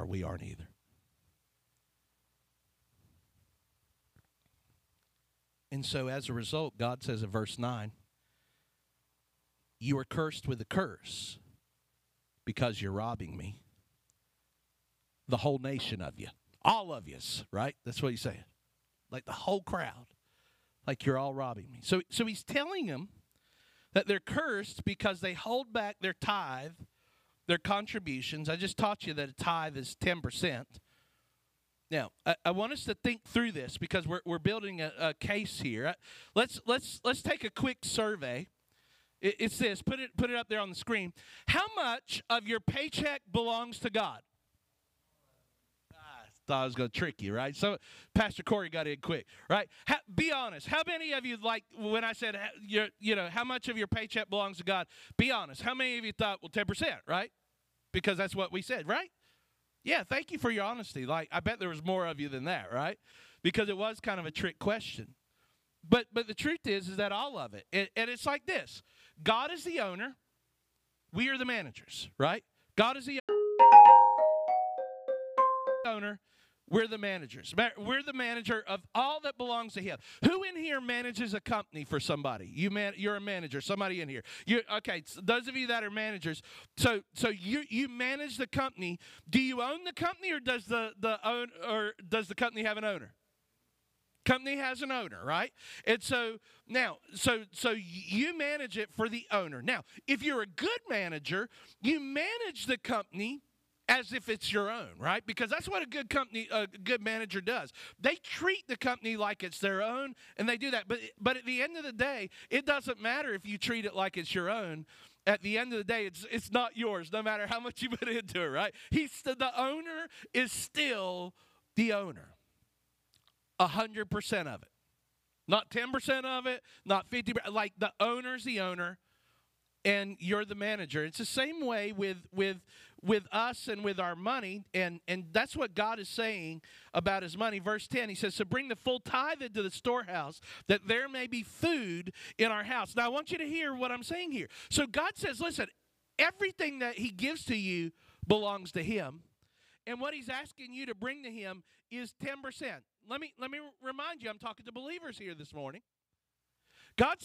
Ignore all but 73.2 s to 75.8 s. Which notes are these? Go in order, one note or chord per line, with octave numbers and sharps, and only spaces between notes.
G#4
C5 A#5
G#5
C5 A#5
D#5
F#5
C5
C5
C5 C6
C5